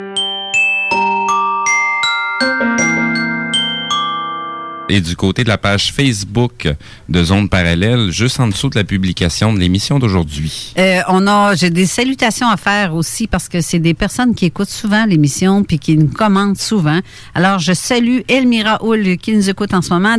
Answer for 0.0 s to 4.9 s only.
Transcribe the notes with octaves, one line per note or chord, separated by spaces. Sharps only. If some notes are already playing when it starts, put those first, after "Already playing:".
Already playing: G3
G7
E7
G3 A#5
D6
C7
F6
C4 G6
A#3
E3 C7
A#3
G6
G7
D6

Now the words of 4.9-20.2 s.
Et du côté de la page Facebook de Zone Parallèle, juste en dessous de la publication de l'émission d'aujourd'hui. Euh, on a, j'ai des salutations à faire aussi parce que c'est des personnes qui écoutent souvent l'émission puis qui nous commentent souvent. Alors, je salue Elmira Hull qui nous écoute en ce moment.